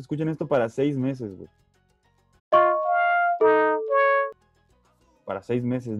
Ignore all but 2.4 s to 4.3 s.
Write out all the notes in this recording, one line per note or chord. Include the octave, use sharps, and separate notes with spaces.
F4 D#5 C#6
F5
D#4 A4
C#5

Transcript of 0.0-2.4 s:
Escuchen esto para seis meses, güey.